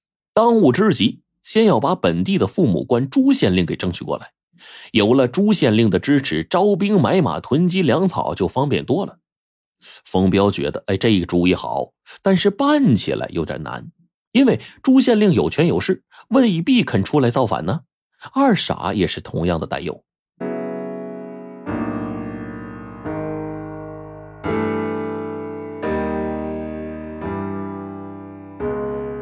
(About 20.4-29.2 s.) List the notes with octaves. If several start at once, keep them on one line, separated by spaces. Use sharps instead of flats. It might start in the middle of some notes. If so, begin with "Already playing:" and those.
Already playing: C#3 F#3 B3 E4
B1 A2 F#3 A#3 D4
G#1 G#2 D#3
G2 E3 A3
D#2 D#3 G3
G2 E3 G3
C#2 B2 G#3